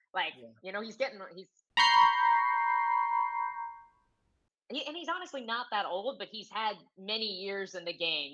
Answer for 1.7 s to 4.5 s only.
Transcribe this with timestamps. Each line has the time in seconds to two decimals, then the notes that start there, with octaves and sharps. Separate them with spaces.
1.77 A#5 B5 C#6 G6 C7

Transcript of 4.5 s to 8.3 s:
he, and he's honestly not that old, but he's had many years in the game.